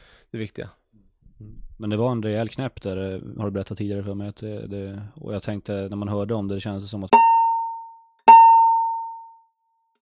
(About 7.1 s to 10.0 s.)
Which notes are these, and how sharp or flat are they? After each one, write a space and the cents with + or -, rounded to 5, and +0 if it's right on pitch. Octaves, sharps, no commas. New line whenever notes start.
A#5 -35
A#5 -40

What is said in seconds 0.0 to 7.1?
det viktiga. Mm. Men det var en rejäl knäpp där, har du berättat tidigare för mig. Att det, det, och jag tänkte, när man hörde om det, det kändes som att